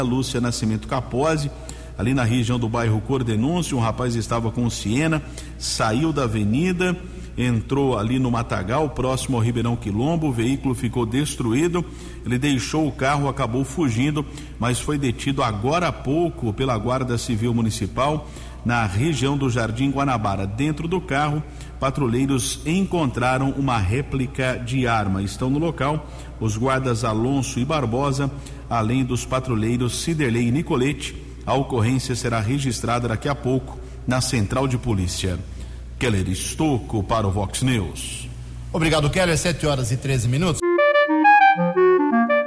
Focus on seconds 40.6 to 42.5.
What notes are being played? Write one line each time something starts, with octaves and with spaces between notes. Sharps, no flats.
F4
D5
D5
D#4
G#5
G5
F3
F#4
D4
A#3
D5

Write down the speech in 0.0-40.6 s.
Lúcia Nascimento Capozzi, ali na região do bairro Cordenúncio. Um rapaz estava com o Siena, saiu da avenida entrou ali no Matagal, próximo ao Ribeirão Quilombo, o veículo ficou destruído, ele deixou o carro, acabou fugindo, mas foi detido agora há pouco pela Guarda Civil Municipal na região do Jardim Guanabara. Dentro do carro, patrulheiros encontraram uma réplica de arma. Estão no local os guardas Alonso e Barbosa, além dos patrulheiros Ciderley e Nicolete. A ocorrência será registrada daqui a pouco na Central de Polícia. Keller Estocco para o Vox News. Obrigado, Keller. 7 horas e 13 minutos.